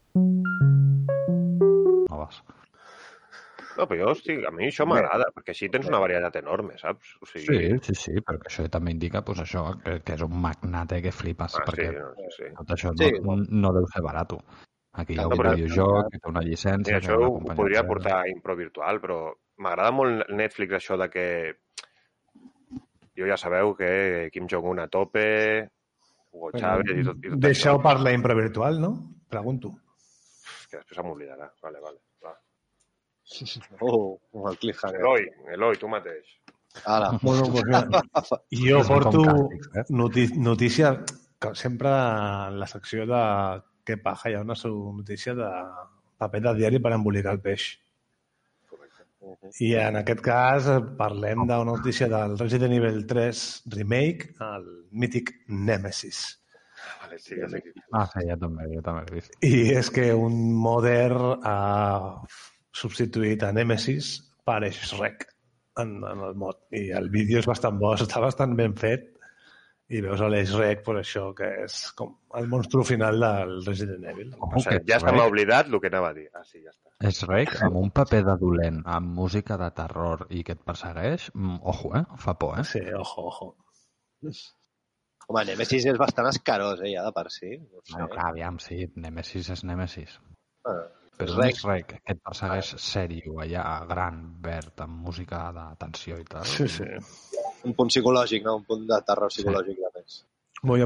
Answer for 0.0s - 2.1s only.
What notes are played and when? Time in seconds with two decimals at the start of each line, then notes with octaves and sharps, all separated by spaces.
0.15 F#3
0.45 F6
0.61 C#3
1.09 C#5
1.28 F3
1.61 G4
1.86 F#4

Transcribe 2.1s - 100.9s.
noves. No, però jo, hosti, a mi això m'agrada, perquè així tens una varietat enorme, saps? O sigui, Sí, sí, sí, perquè això també indica pues, això, que, que és un magnate que flipes, Ah, perquè sí, no, sí, sí. tot això Sí, no, no deu ser barat. Aquí hi ha No, un però- videojoc, que té una Sí, llicència... això que ho podria portar a Impro Virtual, però m'agrada molt Netflix això de que jo ja sabeu que Kim Jong-un a tope, Hugo Chávez i tot, i tot Deixeu això, parlar impro virtual, no? Pregunto. que després se m'oblidarà. Vale, vale. Oh, el cliffhanger. Eloi, Eloi, tu mateix. Ara. Bueno, pues jo com porto eh? notícia que sempre en la secció de què paja hi ha una notícia de paper de diari per embolicar el peix. I en aquest cas eh, parlem d'una notícia del Resident Evil 3 Remake, el mític Nemesis. Vale, sí, ja sé qui. Ah, sí, ja també, jo també l'he vist. I és que un modder ha substituït a Nemesis per Shrek en, en el mod. I el vídeo és bastant bo, està bastant ben fet i veus a l'Shrek per això que és com el monstru final del Resident Evil. Sigui, que ja se m'ha oblidat el que anava a dir. Ah, sí, ja està. És rec amb un paper de dolent, amb música de terror i que et persegueix, mm, ojo, eh? Fa por, eh? Sí, ojo, ojo. Home, Nemesis és bastant escarós, eh, ja de per si. No sé. Bueno, clar, aviam, sí, Nemesis és Nemesis. Ah, Rec. rec, que et persegueix sèrio, allà, gran, verd, amb música de tensió i tal. Sí, sí. un punt psicològic, no? Un punt de terror psicològic de més. Bé, jo